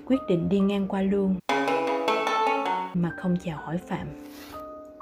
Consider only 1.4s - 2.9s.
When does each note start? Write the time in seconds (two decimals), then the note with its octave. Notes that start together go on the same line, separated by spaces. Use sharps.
1.49 C#3
1.68 E3
1.87 C#3
2.08 A3
2.27 A4
2.47 C#4
2.66 F#3